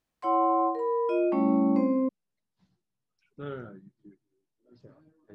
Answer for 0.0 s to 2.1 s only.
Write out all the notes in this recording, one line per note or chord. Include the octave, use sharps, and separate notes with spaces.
E4 C#5 F#5 C6
A#4 B5
F4 D#5
G3 A3 C#4 E4 C#5
C4 C5